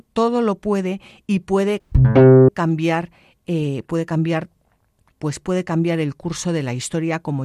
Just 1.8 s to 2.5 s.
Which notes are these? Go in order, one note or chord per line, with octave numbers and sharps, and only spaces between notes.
C3
A2
C3